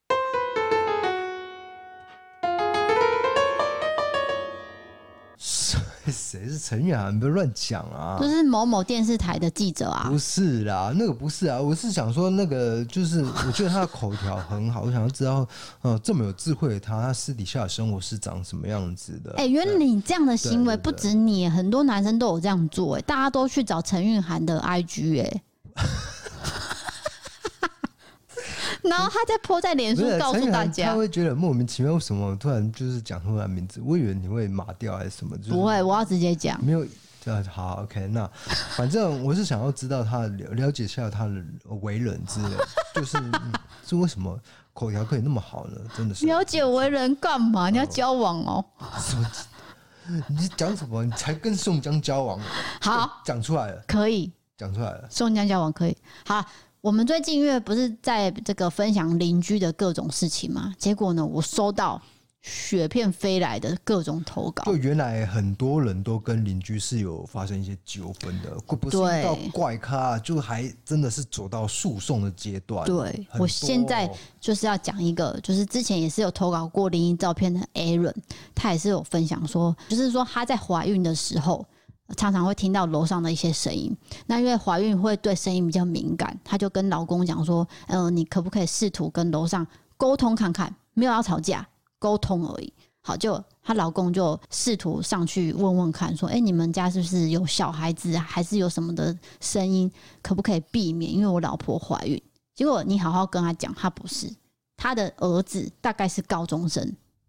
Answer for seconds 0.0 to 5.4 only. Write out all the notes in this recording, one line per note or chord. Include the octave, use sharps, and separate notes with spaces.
C5
B4
A4
A4
G#4
F#4
F4
G#4
G#4
A4
B4
A#4
B4
C5
C#5
D5
D#5
D5
C#5
C#5